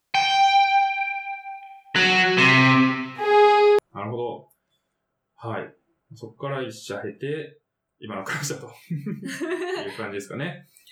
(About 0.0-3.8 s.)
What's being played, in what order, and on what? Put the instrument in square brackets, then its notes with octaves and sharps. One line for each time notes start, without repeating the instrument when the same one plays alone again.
[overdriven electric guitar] G5
F#3
C3
[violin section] G#4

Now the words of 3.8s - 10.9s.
なるほど。はい。そこから一社経て、今の会社と いう感じですかね。